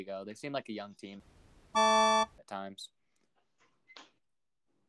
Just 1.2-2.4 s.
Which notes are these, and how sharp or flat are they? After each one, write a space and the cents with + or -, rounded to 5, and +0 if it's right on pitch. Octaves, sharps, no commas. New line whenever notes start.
A3 -10 A5 +0 D6 -30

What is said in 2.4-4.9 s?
at times.